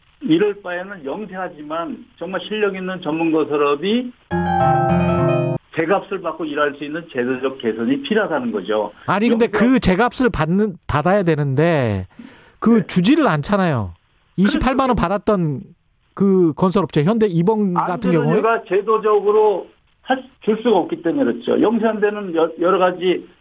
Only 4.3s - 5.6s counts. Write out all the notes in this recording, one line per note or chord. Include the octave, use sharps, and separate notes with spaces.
F2 G#5
G5
C3 D#3 E5
E5
F2 D#5
D#5
E5
C3 D#3
D#5